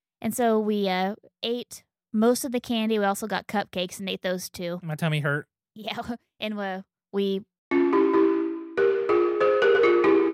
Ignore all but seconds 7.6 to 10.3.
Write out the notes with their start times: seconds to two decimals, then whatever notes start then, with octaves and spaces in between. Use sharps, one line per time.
7.71 C#4 F4
7.93 E4 G4
8.13 E4 G4
8.77 G4 A#4
9.09 F4 G#4
9.41 G#4 C5
9.62 G4 A#4
9.75 A#4
9.83 F4 G#4
10.04 E4 G4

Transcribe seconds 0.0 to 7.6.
And so we uh, ate most of the candy. We also got cupcakes and ate those too. My tummy hurt. Yeah. And uh, we